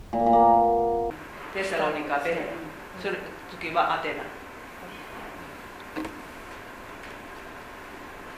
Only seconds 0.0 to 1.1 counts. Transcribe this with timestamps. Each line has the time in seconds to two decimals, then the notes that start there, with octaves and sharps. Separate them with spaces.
0.13 A#2
0.20 A#3
0.26 A#2
0.33 A#3
0.40 B3